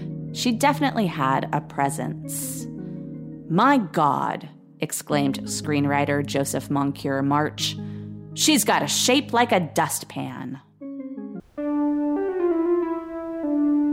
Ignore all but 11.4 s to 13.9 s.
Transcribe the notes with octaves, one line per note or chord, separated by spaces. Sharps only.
D4
G4
F#4
F4
E4
F4
E4
D4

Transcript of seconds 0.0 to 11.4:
she definitely had a presence. My God, exclaimed screenwriter Joseph Moncure March. She's got a shape like a dustpan.